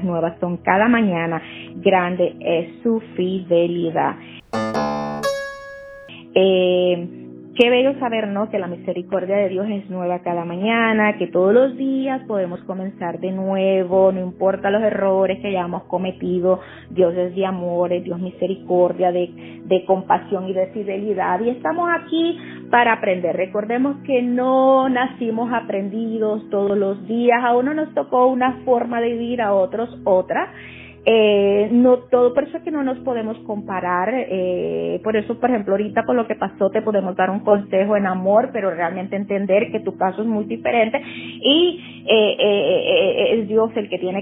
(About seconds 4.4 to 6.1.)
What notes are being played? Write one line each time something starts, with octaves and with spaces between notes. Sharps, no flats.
A2
D2
C#5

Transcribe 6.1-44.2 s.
Eh, Qué bello saber, ¿no? Que la misericordia de Dios es nueva cada mañana, que todos los días podemos comenzar de nuevo, no importa los errores que hayamos cometido, Dios es de amor, es Dios misericordia, de, de compasión y de fidelidad. Y estamos aquí para aprender. Recordemos que no nacimos aprendidos todos los días, a uno nos tocó una forma de vivir, a otros otra. Eh, no todo, por eso es que no nos podemos comparar, eh, por eso, por ejemplo, ahorita con lo que pasó te podemos dar un consejo en amor, pero realmente entender que tu caso es muy diferente y eh, eh, es Dios el que tiene